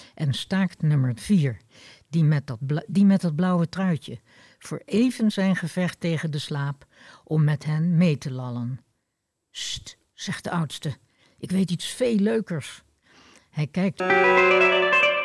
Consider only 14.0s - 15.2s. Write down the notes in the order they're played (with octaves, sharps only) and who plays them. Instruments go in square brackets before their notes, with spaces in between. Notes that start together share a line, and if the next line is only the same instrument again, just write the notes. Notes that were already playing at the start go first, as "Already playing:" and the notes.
Already playing: [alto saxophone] F#3
[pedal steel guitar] G4
B4
C5
D5
E5
D5
D5
C5
D5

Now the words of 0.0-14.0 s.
en staakt nummer 4, die met, dat die met dat blauwe truitje, voor even zijn gevecht tegen de slaap om met hen mee te lallen. Sst, zegt de oudste, ik weet iets veel leukers. Hij kijkt